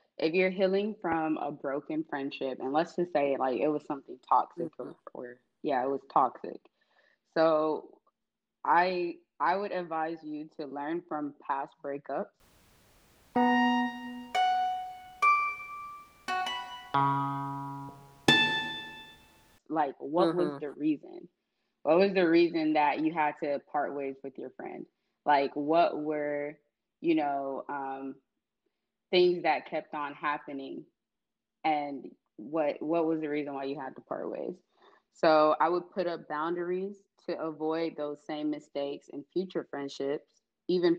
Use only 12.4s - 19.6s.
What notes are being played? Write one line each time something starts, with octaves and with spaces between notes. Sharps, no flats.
B3 A#5
F#5
D6
F#4
B5
C#3
A5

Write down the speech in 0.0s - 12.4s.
if you're healing from a broken friendship, and let's just say like it was something toxic mm-hmm. or, or yeah, it was toxic so I I would advise you to learn from past breakups.